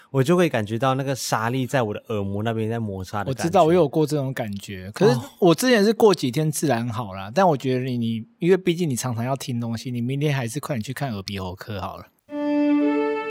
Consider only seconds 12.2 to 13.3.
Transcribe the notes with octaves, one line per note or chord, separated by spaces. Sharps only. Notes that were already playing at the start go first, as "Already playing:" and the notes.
D4
A4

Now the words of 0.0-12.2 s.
我就会感觉到那个沙粒在我的耳膜那边在摩擦的。我知道，我有过这种感觉，可是我之前是过几天自然好了，哦、但我觉得你你，因为毕竟你常常要听东西，你明天还是快点去看耳鼻喉科好了。